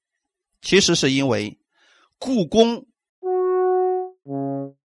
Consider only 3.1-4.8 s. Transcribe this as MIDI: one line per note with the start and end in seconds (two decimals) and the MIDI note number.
3.25 4.04 66
4.28 4.62 49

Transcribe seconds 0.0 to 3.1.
其实是因为，故宫